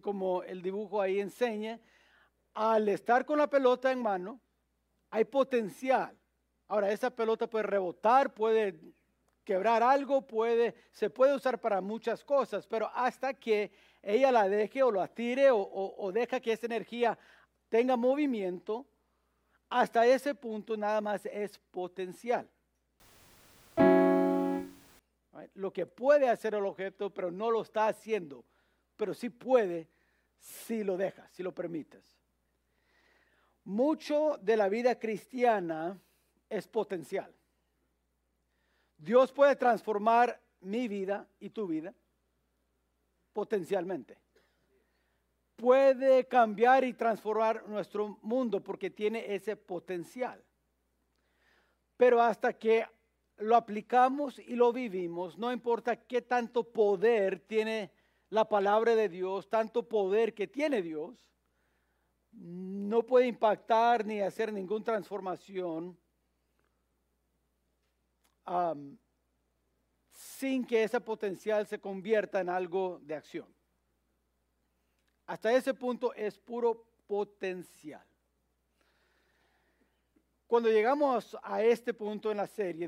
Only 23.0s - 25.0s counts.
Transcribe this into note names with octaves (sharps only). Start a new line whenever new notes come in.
F#3 C#4 E4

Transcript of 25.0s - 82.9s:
Lo que puede hacer el objeto, pero no lo está haciendo, pero sí puede si lo dejas, si lo permites. Mucho de la vida cristiana es potencial. Dios puede transformar mi vida y tu vida potencialmente. Puede cambiar y transformar nuestro mundo porque tiene ese potencial. Pero hasta que lo aplicamos y lo vivimos, no importa qué tanto poder tiene la palabra de Dios, tanto poder que tiene Dios, no puede impactar ni hacer ninguna transformación sin que ese potencial se convierta en algo de acción. Hasta ese punto es puro potencial. Cuando llegamos a este punto en la serie